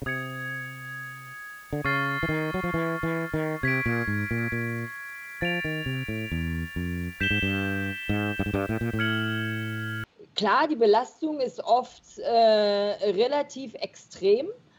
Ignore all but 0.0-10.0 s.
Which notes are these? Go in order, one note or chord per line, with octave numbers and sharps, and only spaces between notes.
C#3
C3 D#6 G#6 C#7
D3
C#3 C#6 F6 A6 C7
E3
D#3
F#3
F3
E3
E3
D#3
C3 G#6 B6 D7
A#2
G#2
A#2
A#2
F3 A6 D7 F7
D#3
C3
A2
E2
F2
G2 G6 B6 E7 G7
G#2
G2
G#2
G2
G#2
G2
A2
A#2
A2
F6 G#6 C#7 F#7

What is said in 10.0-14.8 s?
klar, die Belastung ist oft äh, relativ extrem,